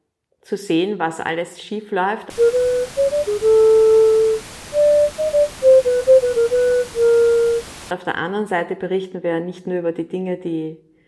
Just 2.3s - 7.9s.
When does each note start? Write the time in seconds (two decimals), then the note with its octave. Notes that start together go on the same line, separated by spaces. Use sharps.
2.38 A#4
2.52 B4
2.97 C#5
3.11 D5
3.27 G#4
3.41 A4
4.74 D5
5.18 D#5
5.33 D5
5.63 C5
5.85 B4
6.07 C5
6.22 B4
6.36 A#4
6.51 B4
6.95 A#4